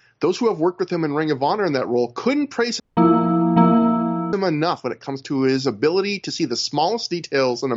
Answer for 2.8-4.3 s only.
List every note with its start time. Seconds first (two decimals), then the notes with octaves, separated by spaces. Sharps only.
2.97 F3 A#3 E4
3.56 F3 A#3 E4